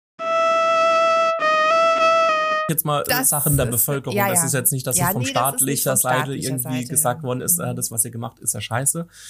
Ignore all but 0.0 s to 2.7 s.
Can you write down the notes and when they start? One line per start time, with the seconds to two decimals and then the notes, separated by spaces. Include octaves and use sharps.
0.24 E5
1.41 D#5
1.71 E5
2.00 E5
2.29 D#5